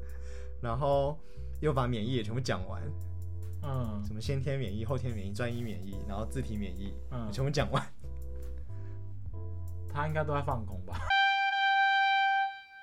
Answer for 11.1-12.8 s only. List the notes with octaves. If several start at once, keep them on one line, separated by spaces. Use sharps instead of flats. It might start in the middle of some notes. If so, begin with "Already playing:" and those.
Already playing: G5
G5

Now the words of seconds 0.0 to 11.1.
然后又把免疫也全部讲完，嗯。什么先天免疫、后天免疫、专一免疫，然后自体免疫，嗯。全部讲完。他应该都在放空吧？